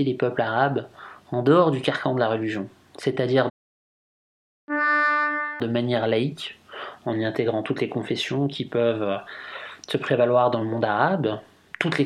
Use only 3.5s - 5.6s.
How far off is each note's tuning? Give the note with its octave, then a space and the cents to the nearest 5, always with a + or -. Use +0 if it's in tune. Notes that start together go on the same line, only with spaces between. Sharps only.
D4 +20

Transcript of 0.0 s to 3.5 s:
les peuples arabes en dehors du carcan de la religion, c'est-à-dire